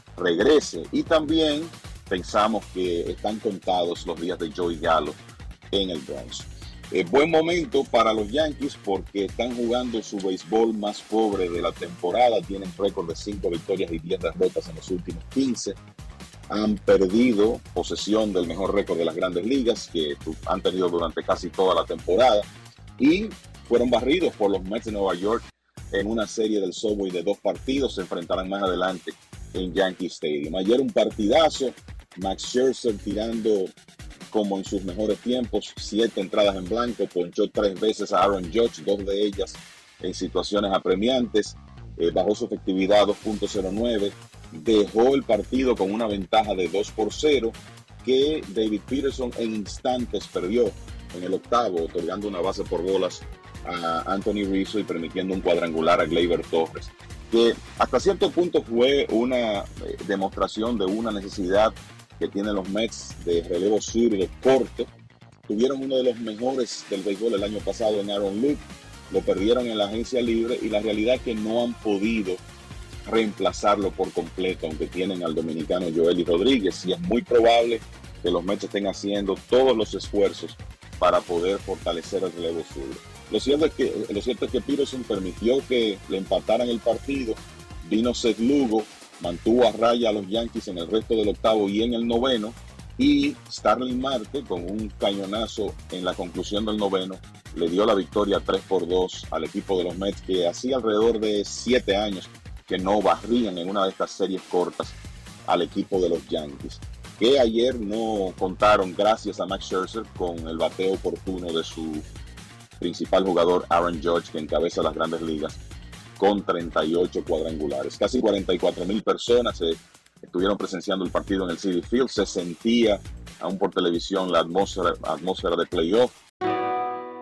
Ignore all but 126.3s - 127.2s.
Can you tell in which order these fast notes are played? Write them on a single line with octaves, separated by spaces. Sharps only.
F#4 E4 B3 D5